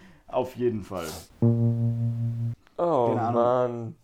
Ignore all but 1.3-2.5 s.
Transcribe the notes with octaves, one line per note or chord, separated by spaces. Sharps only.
A#2